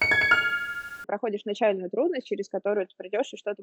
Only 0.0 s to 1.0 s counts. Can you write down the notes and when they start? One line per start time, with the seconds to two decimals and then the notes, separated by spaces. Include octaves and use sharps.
0.02 C#7
0.11 G#6
0.21 C#7
0.31 F6